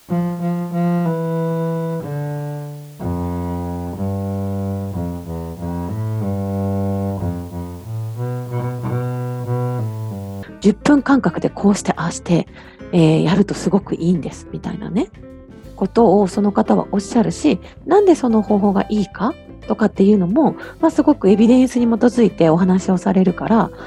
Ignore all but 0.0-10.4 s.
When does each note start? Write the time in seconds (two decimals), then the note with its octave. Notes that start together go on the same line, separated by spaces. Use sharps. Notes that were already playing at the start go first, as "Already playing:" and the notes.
0.09 F3
0.41 F3
0.73 F3
1.05 E3
2.02 D3
2.99 F2
3.96 G2
4.94 F2
5.26 E2
5.58 F2
5.90 A2
6.22 G2
7.20 F2
7.51 F2
7.84 A2
8.17 B2
8.49 B2
8.81 B2
9.46 B2
9.78 A2
10.10 G2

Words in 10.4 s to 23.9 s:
10分間隔でこうしてああして、えー、やるとすごくいいんです、みたいなね。ことをその方はおっしゃるし、なんでその方法がいいかとかっていうのも、まあ、すごくエビデンスに基づいてお話をされるから、